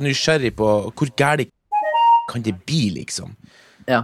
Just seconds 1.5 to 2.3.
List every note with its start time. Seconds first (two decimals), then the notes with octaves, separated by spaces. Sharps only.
1.71 G#5
1.82 D#5
1.94 A#5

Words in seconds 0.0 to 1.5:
nysgjerrig på hvor gærent